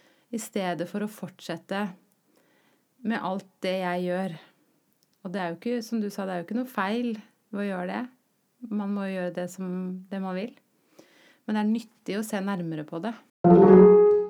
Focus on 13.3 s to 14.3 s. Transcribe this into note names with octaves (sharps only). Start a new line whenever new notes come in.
F3
A4
G3
F#3
G#4